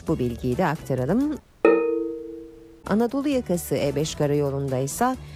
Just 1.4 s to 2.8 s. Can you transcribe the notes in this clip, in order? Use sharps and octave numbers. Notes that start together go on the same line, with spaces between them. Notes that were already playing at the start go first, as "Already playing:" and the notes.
E4 A4 A#4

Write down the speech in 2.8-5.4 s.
Anadolu yakası E5 karayolunda ise